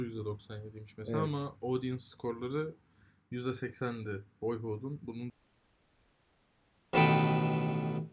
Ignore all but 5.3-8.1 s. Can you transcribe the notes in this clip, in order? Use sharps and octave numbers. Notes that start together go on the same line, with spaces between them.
A1 B2 D#3 A4 B4 G5